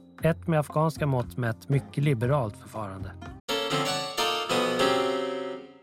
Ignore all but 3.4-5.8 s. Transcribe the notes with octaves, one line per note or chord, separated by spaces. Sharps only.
A#3 C#4 A4
D3 F3 C4 C#4
C#5 D5 F#5 A5 C#6
A#3 D#4 F4 A4 D5 F5
B1 B2 F3 B3 F#4 D#6
C#3 F#3 C4 C#4 G4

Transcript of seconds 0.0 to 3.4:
Ett med afghanska mått mätt mycket liberalt förfarande.